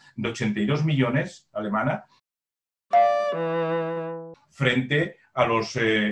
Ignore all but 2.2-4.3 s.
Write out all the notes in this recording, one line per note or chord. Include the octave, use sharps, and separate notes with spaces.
D5 F5
E3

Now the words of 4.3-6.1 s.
frente a los